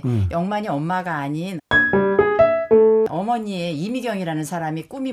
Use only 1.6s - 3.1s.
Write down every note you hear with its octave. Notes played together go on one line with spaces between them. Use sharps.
G#6
G3
G#4
E5
A3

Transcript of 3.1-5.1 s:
어머니의 이미경이라는 사람이 꿈이